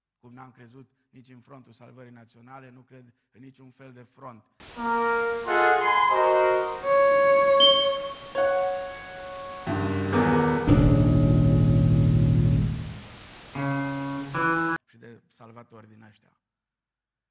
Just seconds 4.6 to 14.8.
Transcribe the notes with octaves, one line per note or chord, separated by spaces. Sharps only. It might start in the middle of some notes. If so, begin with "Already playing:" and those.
A#3 A#4
F4 G#4 A4 D#5 F#5
G#5 B5 C6
F#4 A#4 C5 D#5
C#5
G7
C#5 F#5
F#1 G2
D#1 E2 B3 G#4 A#4 D6
D#1 G#1 C#2 D4
C#3
E3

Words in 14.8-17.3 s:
și de salvatori din ăștia.